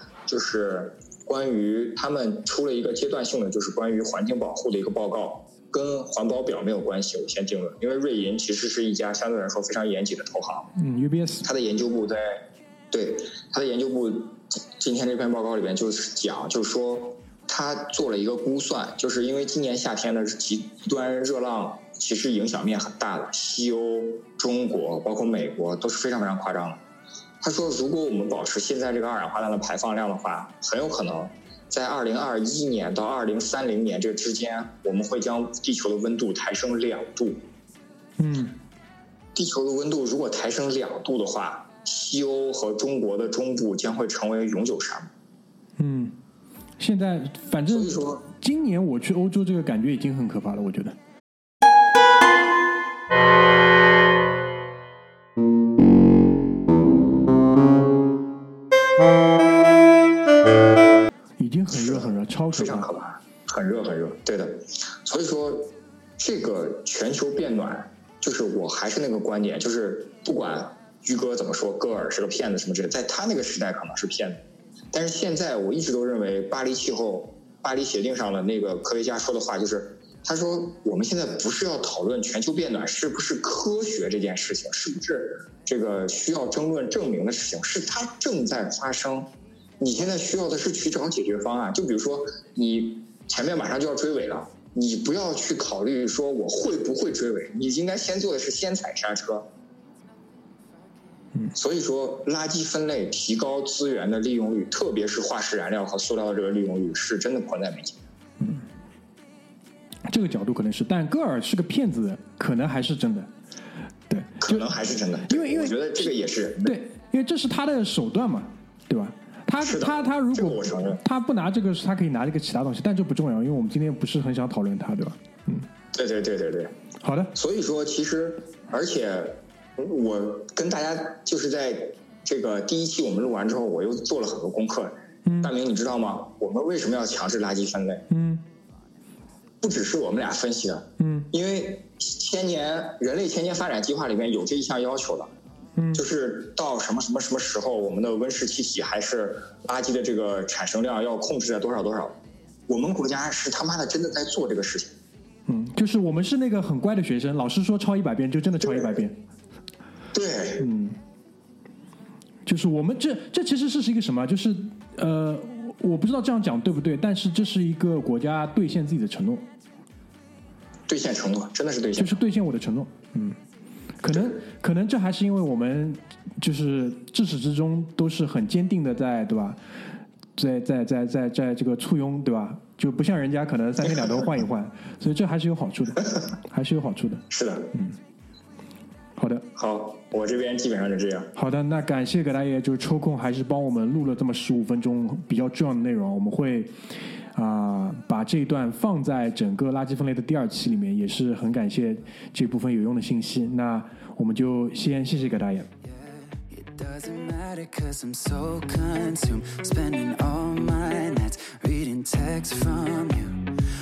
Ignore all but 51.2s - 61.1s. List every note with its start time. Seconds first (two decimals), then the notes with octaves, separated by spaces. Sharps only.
51.62 G#5
51.95 B4
52.21 F4 C6
53.11 E2 B2 F3 B4 D#5 C6
55.37 A#2
55.78 F#1
56.67 E2
56.84 C2
57.27 C3
57.56 C#3
58.72 C5
58.99 E3
59.39 E4
59.63 E4
60.27 D4
60.45 A2
60.76 E4